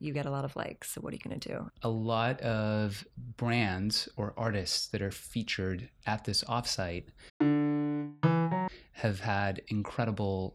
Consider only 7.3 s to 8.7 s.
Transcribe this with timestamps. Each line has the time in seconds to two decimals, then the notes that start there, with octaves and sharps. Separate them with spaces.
7.40 D3
8.23 E3
8.51 F#3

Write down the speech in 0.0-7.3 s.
you get a lot of likes. So what are you going to do? A lot of brands or artists that are featured at this offsite